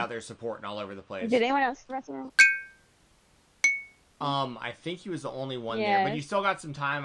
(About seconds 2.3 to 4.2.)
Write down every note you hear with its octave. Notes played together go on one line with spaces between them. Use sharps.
G6 C#7 D#7
C#7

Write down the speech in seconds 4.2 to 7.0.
Um, I think he was the only one there, but you still got some time.